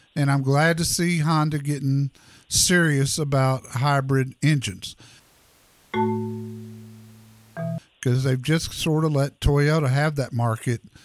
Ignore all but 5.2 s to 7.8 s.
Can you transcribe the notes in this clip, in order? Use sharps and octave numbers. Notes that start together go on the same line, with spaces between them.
A2 A3 F#4 A5
B2 E3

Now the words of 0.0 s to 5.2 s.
and i'm glad to see honda getting serious about hybrid engines